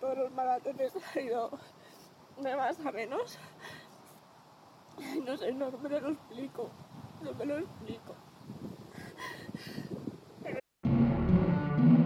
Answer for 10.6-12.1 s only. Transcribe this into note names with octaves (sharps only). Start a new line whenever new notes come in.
F1 D2 C3 A#3
D1
A2 F3 F#3
D3
D#3 E3 A#3 B3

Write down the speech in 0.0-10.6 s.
todos los maratones han ido de más a menos. No sé, no me lo explico, no me lo explico. Pero